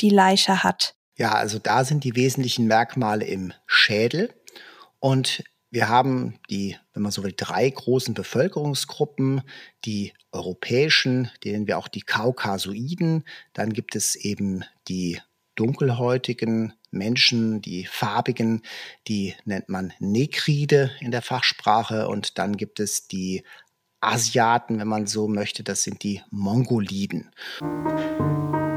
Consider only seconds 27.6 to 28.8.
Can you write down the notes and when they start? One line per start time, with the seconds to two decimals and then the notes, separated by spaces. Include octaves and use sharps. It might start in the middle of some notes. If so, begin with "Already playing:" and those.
Already playing: D#3 D4 F4
27.85 D#4
28.19 D3
28.53 D#4